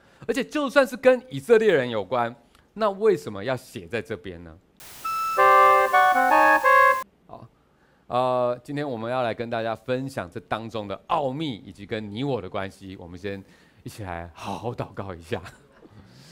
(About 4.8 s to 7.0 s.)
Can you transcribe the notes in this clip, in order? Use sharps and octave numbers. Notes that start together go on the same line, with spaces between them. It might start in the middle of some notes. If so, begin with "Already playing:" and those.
E6
G4 C5 D5
D5 F#5 C#6
C4 F#5
D#4 C#5 G#5 A5
C5 C#5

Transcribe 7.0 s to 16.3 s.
啊，呃，今天我们要来跟大家分享这当中的奥秘以及跟你我的关系。我们先一起来好好祷告一下，